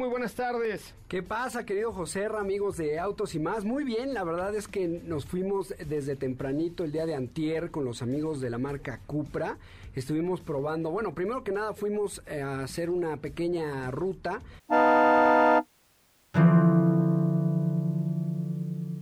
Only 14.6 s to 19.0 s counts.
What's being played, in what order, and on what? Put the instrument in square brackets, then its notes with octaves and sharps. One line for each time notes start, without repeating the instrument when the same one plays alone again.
[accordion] B3 D#4 F5 A5
[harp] D3 E3 F3 C4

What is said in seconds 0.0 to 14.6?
Muy buenas tardes. ¿Qué pasa, querido José, amigos de Autos y más? Muy bien, la verdad es que nos fuimos desde tempranito el día de antier con los amigos de la marca Cupra. Estuvimos probando, bueno, primero que nada fuimos eh, a hacer una pequeña ruta.